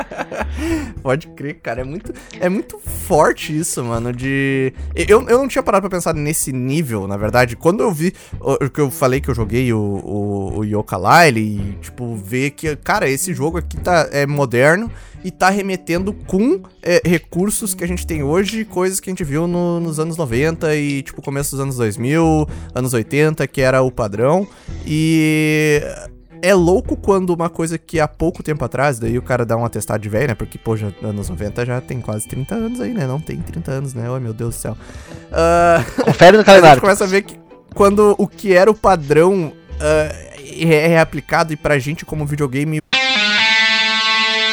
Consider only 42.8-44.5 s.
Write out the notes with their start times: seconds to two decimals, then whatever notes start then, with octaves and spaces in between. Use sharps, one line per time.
42.94 C4
43.16 G#3
43.38 A3